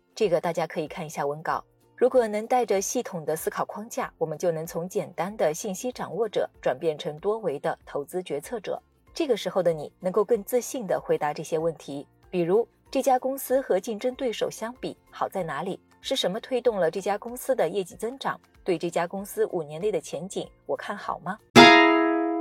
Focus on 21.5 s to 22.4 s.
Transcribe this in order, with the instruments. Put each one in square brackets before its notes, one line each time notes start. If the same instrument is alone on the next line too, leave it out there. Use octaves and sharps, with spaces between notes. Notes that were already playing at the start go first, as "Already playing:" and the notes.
[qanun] E4 G#4 F5 A#5